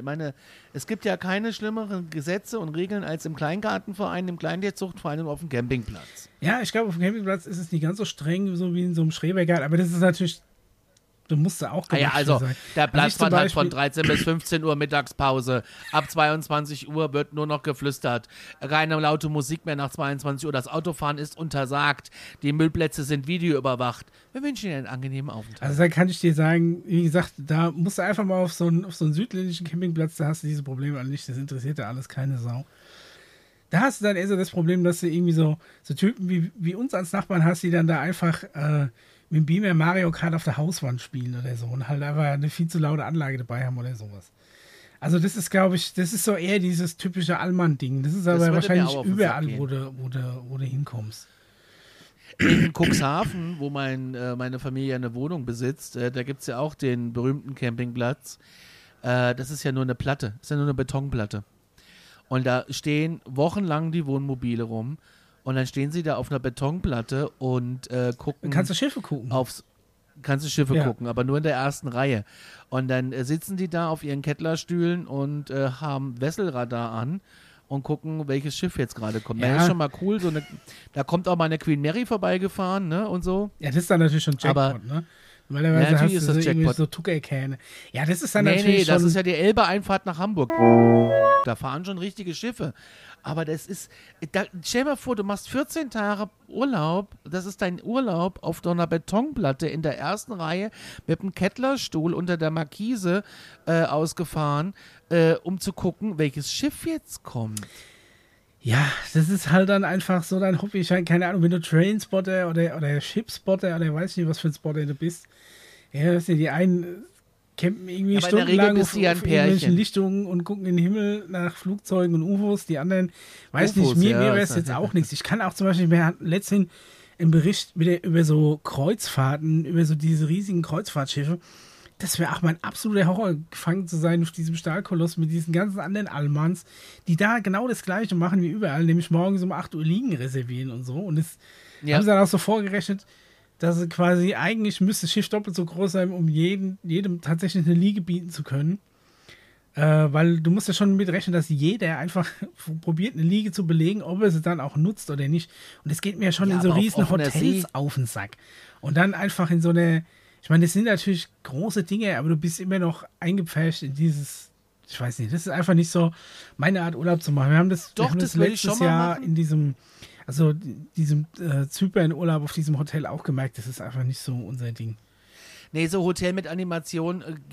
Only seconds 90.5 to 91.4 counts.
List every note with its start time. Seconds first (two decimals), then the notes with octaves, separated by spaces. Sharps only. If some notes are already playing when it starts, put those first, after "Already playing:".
Already playing: E4
90.59 A#2 G5
90.75 G4
90.91 E5
91.06 C#5
91.22 C#6